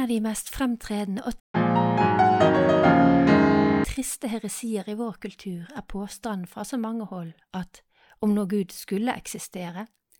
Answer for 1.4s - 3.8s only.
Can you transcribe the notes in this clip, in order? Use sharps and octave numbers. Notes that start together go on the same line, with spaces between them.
A#2 F3 G#3
A#5
G#2 F#3 G#5
F#5
F2 D#3 F#3 D#5
C#5
D#5
D#2 C#3 F3 F5
F#2 D#3 G#3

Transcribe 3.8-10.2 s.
triste heresier i vår kultur er påstanden fra så mange hold at om nå Gud skulle eksistere,